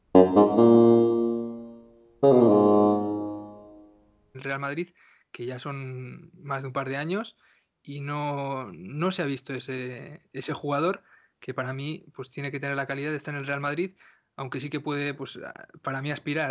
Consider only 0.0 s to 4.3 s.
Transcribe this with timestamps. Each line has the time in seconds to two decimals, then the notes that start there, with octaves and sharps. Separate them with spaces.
0.15 F#2
0.36 G#2
0.57 A#2
2.23 C#3
2.32 B2
2.41 A#2
2.48 G#2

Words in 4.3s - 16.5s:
el Real Madrid, que ya son más de un par de años, y no, no se ha visto ese, ese jugador que para mí pues tiene que tener la calidad de estar en el Real Madrid, aunque sí que puede, pues para mí aspirar